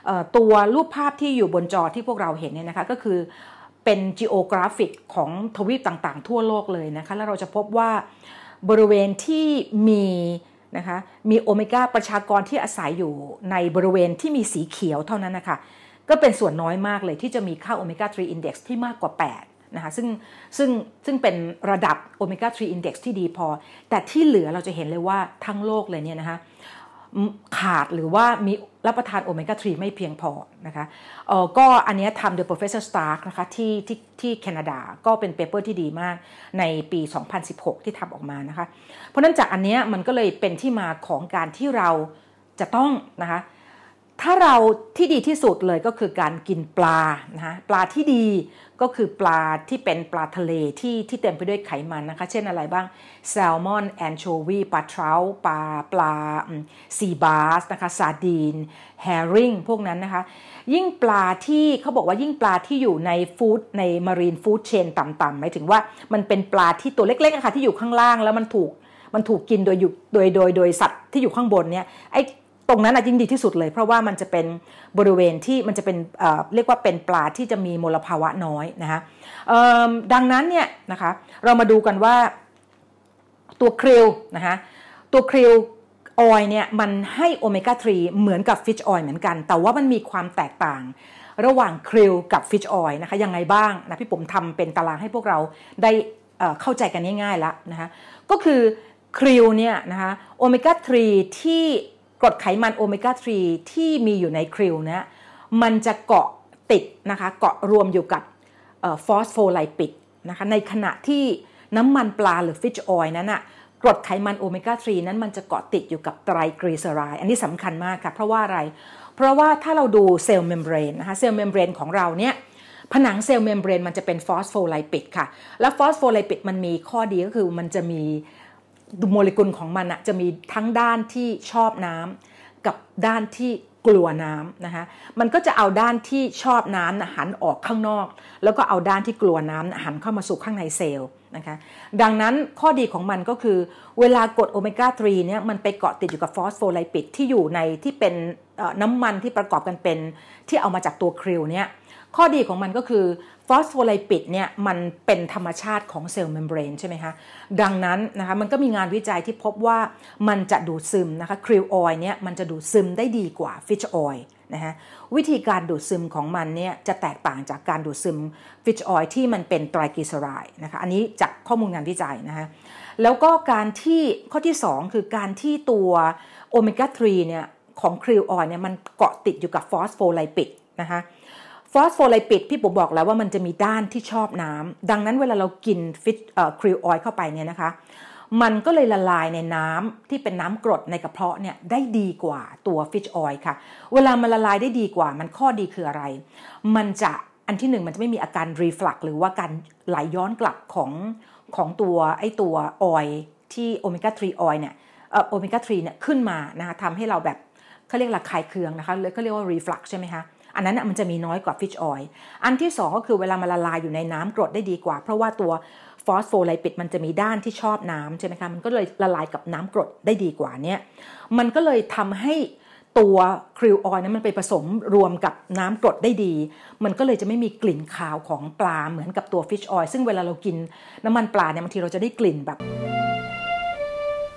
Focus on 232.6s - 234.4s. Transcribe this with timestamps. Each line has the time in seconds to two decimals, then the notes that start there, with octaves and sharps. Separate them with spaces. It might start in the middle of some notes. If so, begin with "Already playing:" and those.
Already playing: B2 F#3 A3 D5
232.87 F5
233.32 F5
233.77 D5